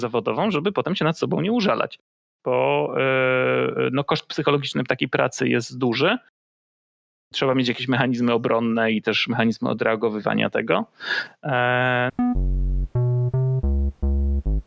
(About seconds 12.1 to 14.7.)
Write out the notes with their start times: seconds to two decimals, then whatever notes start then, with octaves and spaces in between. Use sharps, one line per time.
12.19 B3
12.35 F#1
12.95 B2
13.34 C3
13.63 C#2
14.03 C#2
14.46 G#1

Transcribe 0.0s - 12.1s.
zawodową, żeby potem się nad sobą nie użalać. Bo e, no, koszt psychologiczny takiej pracy jest duży. Trzeba mieć jakieś mechanizmy obronne i też mechanizmy odreagowywania tego. E,